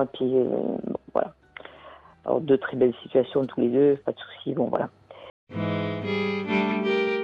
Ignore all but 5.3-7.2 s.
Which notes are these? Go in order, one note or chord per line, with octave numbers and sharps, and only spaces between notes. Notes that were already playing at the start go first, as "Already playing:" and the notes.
G#2 E3 G#3
G3 G#4
G3 A3 D4
G4 A#4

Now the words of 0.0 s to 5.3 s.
Et puis, euh, bon, voilà. Alors, deux très belles situations tous les deux, pas de soucis, bon, voilà.